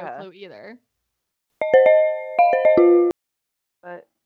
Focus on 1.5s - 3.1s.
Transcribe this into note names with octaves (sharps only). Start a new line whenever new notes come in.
D#5
C5
D#5
F5
C5
D#5
F4